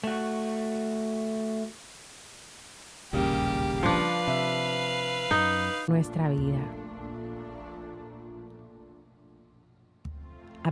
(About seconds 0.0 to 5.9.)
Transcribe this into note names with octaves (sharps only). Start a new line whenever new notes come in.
A3 F#4
E1 A#1 D#2 C#3 G3 A#3 G4
F3 D4 B4 F5
C3 E5
F#2 D#4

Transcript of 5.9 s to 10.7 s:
nuestra vida. A